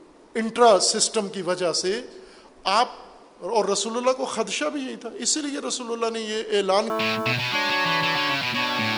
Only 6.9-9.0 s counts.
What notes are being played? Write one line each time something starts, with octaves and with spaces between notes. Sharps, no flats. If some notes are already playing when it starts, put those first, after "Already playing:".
Already playing: A3 E4 A4
A2
B2
B2
G#3 D4 F#4 C#5
F#3
E3
E3
D3
C#3
B2
B2 B3 D4 F#4 C#5
A2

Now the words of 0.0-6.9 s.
انٹرا سسٹم کی وجہ سے آپ اور رسول اللہ کو خدشہ بھی یہی تھا۔ اسی لیے رسول اللہ نے یہ اعلان